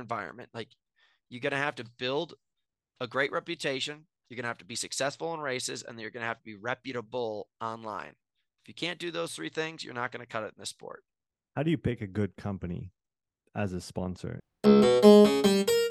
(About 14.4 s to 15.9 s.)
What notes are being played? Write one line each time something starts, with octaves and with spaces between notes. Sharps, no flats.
C#2
B2
G#3
C#3
G3
A#4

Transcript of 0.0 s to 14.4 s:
environment, like you're gonna have to build a great reputation. You're gonna have to be successful in races, and you're gonna have to be reputable online. If you can't do those three things, you're not gonna cut it in this sport. How do you pick a good company as a sponsor?